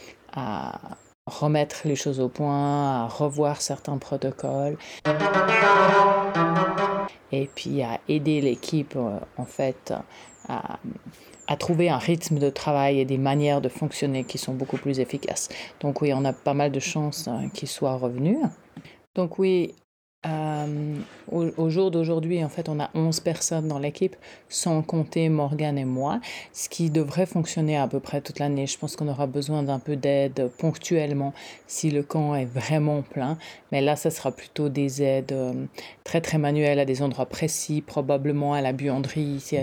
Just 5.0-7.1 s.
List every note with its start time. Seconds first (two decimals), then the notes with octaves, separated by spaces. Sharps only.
5.05 D3
5.20 G3
5.34 F#3
5.48 A3
5.61 G3
5.75 F#3
5.88 G3
6.35 E3
6.56 F#3
6.78 G3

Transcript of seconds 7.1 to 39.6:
et puis à aider l'équipe, euh, en fait, à, trouver un rythme de travail et des manières de fonctionner qui sont beaucoup plus efficaces. Donc oui, on a pas mal de chances euh, qu'il soit revenu. Donc oui, Euh, au, jour d'aujourd'hui, en fait, on a 11 personnes dans l'équipe, sans compter Morgane et moi, ce qui devrait fonctionner à peu près toute l'année. Je pense qu'on aura besoin d'un peu d'aide ponctuellement si le camp est vraiment plein. Mais là, ça sera plutôt des aides euh, très très manuelles à des endroits précis, probablement à la buanderie, ici il y a